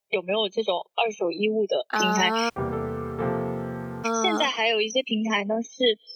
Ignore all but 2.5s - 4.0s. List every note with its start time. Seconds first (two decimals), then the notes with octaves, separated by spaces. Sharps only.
2.56 E2 C3 G3 A#3 G4
2.72 A4
3.19 C3 F3 A#3 A4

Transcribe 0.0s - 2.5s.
有没有这种二手衣物的平台？